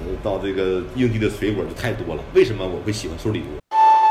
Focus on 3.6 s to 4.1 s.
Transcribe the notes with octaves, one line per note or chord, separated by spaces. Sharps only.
A5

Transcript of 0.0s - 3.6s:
到这个应季的水果就太多了。为什么我会喜欢收礼物？